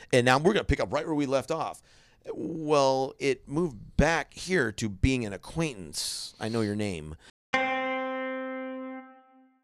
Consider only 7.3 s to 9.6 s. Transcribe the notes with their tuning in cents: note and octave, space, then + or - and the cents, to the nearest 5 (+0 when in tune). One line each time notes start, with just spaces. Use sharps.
C4 -5